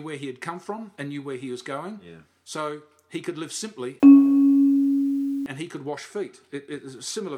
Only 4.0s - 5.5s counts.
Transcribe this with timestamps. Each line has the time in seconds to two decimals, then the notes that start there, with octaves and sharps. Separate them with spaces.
4.03 C#4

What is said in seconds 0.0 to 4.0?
where he had come from and knew where he was going. Yeah. So he could live simply